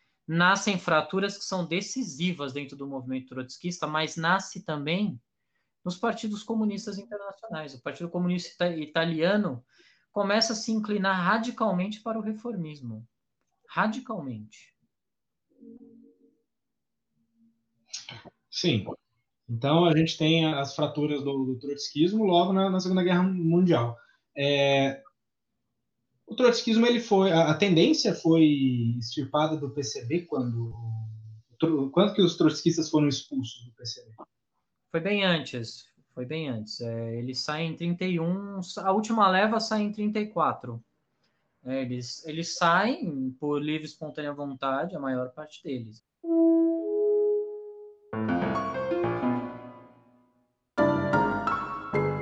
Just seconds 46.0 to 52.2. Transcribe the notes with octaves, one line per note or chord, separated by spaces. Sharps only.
E4
G#4
A2
F2
C2
C#6
C5
F4
A#1
B2
F#1 G2 D4 E4 D5 F6
G#1 G#3 A#5 F6
C#6 E6
G1 G#4 C7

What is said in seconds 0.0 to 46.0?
Nascem fraturas que são decisivas dentro do movimento trotskista, mas nasce também nos partidos comunistas internacionais. O Partido Comunista Italiano começa a se inclinar radicalmente para o reformismo. Radicalmente. Sim. Então a gente tem as fraturas do, do trotskismo logo na, na Segunda Guerra Mundial. É, o trotskismo ele foi a, a, tendência foi extirpada do PCB quando quando que os trotskistas foram expulsos do PCB? Foi bem antes. Foi bem antes. É, eles saem em 31, a última leva sai em 34. É, eles, eles saem por livre e espontânea vontade, a maior parte deles.